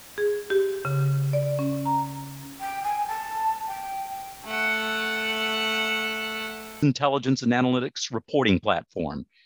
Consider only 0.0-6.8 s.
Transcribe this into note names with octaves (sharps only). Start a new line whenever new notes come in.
G#4
G4
C#3
D5
C#4
A#5
G5
G#5
A5
G5
A3 F#5